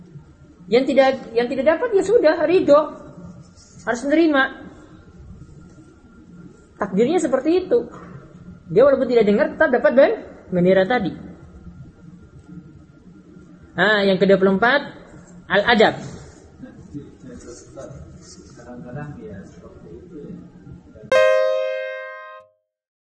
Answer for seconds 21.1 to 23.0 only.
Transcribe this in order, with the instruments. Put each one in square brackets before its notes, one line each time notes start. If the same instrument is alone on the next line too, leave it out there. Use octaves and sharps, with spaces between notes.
[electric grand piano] C5 D#5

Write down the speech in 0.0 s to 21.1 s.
Yang tidak yang tidak dapat ya sudah ridho. Harus menerima. Takdirnya seperti itu. Dia walaupun tidak dengar tetap dapat ben bendera tadi. Nah, yang ke-24 al-adab. kadang-kadang ya